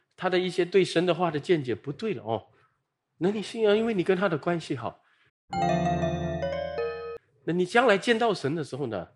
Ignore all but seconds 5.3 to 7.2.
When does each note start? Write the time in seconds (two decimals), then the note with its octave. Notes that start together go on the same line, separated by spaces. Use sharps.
5.53 E2 D3 F3 G5
5.62 F5
5.69 E5
5.85 F5
6.02 E5
6.42 C#5
6.52 D5
6.78 A#4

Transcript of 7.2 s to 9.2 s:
那你将来见到神的时候呢，